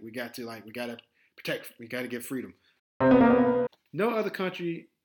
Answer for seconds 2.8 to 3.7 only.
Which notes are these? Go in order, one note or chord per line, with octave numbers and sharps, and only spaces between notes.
C3 C4
B3
A#3
B3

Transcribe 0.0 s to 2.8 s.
we got to like we got to protect, we got to get freedom.